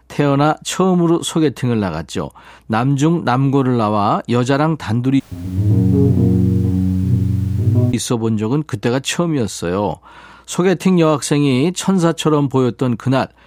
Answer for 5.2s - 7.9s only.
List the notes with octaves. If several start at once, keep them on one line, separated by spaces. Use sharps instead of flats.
F2
F#2
G#2
F#2 A#2
C#3
B2
F#2 A#2
F#2
B2
F#2 A#2
G#2 B2
B2